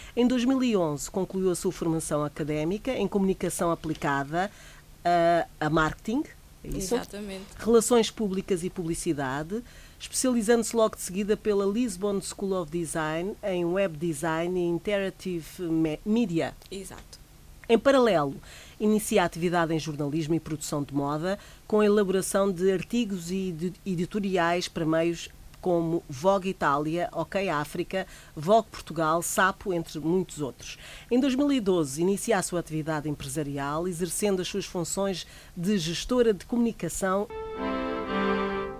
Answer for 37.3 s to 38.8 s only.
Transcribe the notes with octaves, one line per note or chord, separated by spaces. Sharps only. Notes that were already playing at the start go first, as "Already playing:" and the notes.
Already playing: A4
G3 C4 E4
D3 G3 C4 G4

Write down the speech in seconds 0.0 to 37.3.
Em 2011 concluiu a sua formação académica em comunicação aplicada a, a marketing, é isso? Exatamente. relações públicas e publicidade, especializando-se logo de seguida pela Lisbon School of Design em web design e interactive me- media. Exato. Em paralelo, inicia a atividade em jornalismo e produção de moda, com a elaboração de artigos e editoriais para meios como Vogue Itália, OK África, Vogue Portugal, Sapo, entre muitos outros. Em 2012, inicia a sua atividade empresarial, exercendo as suas funções de gestora de comunicação